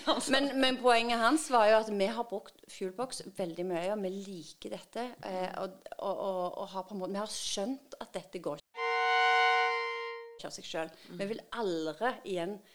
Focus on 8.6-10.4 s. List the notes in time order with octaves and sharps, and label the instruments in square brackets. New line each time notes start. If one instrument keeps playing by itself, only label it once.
[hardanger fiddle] A#4 C6 [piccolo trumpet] F#5